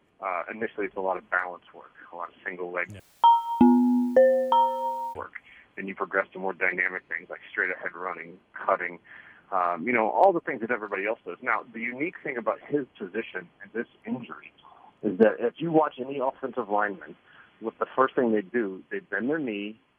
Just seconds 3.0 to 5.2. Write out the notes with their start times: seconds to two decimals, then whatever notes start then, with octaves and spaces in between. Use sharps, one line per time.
3.24 A#5
3.61 B3
4.16 C5
4.52 A#5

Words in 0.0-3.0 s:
uh, initially it's a lot of balance work, a lot of single leg Yeah.